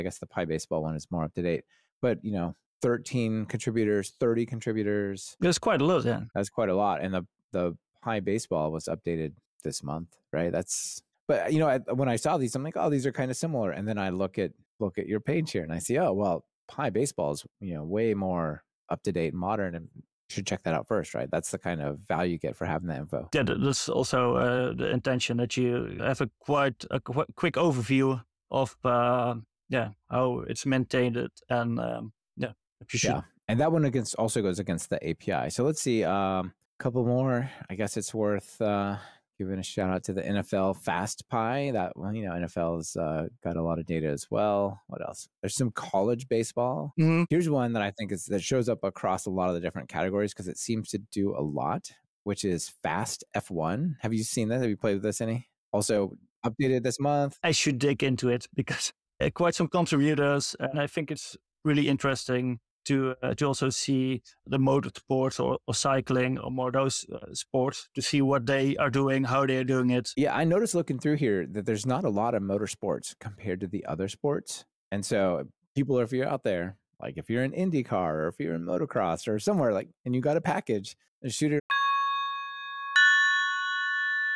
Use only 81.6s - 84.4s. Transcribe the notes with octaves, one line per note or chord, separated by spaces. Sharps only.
C#6 G#6
F#6 A6 F#7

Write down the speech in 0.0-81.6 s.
I guess the pybaseball one is more up to date. But you know, 13 contributors, 30 contributors. That's quite a lot. Yeah, that's quite a lot. And the the pybaseball was updated this month, right? That's but you know, I, when I saw these, I'm like, oh, these are kind of similar. And then I look at look at your page here and I see, oh, well, pybaseball is, you know, way more up to date, modern, and should check that out first, right? That's the kind of value you get for having that info. Yeah, that's also uh, the intention that you have a quite a qu- quick overview of uh, yeah how it's maintained and um, yeah if you should. Yeah, and that one against also goes against the API. So let's see, a um, couple more. I guess it's worth uh, giving a shout out to the nflfastpy. That well, you know, NFL's uh, got a lot of data as well. What else? There's some college baseball. Mm-hmm. Here's one that I think is that shows up across a lot of the different categories because it seems to do a lot, which is Fast F1. Have you seen that? Have you played with this any? Also updated this month. I should dig into it because uh, quite some contributors, and I think it's really interesting to uh, to also see the motorsports or, or cycling or more those uh, sports to see what they are doing, how they are doing it. Yeah, I noticed looking through here that there's not a lot of motorsports compared to the other sports, and so people, if you're out there Like if you're in IndyCar or if you're in motocross or somewhere like, and you got a package, shoot it